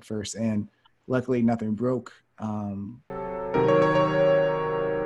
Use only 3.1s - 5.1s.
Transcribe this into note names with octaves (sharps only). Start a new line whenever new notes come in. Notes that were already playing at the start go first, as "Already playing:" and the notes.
Already playing: C3 F#3 A4
C3 D#3 F#3 A#4
C#5
C#5
C#5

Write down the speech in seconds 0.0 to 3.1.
first, and luckily nothing broke. Um,